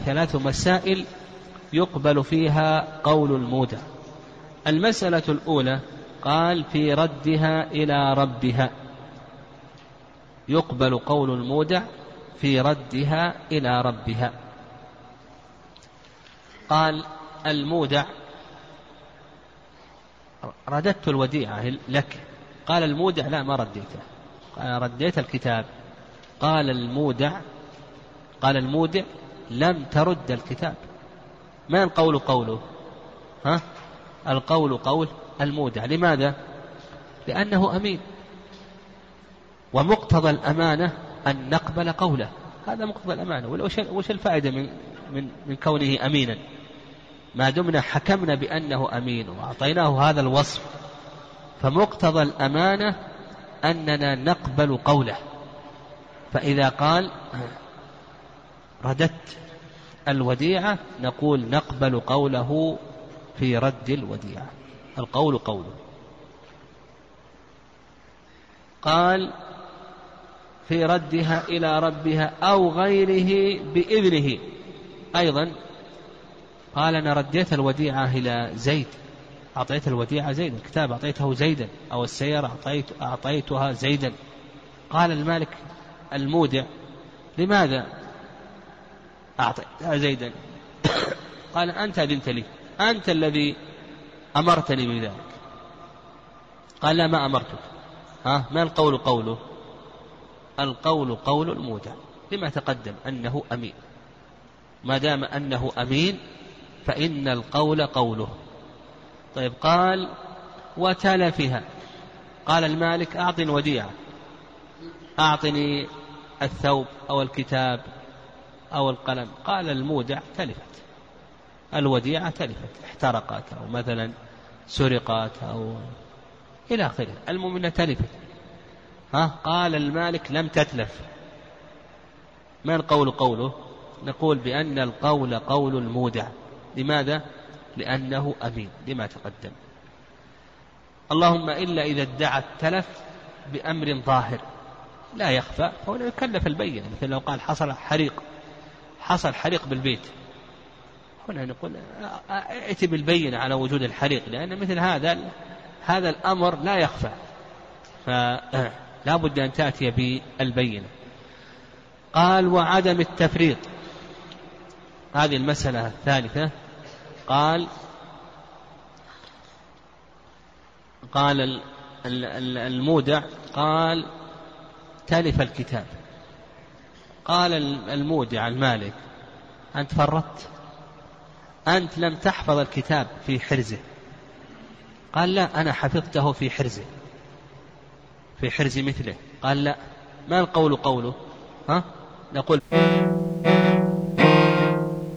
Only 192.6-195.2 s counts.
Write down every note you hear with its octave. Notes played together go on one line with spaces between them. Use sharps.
E3 F#3
E3 F#3
D#3 F3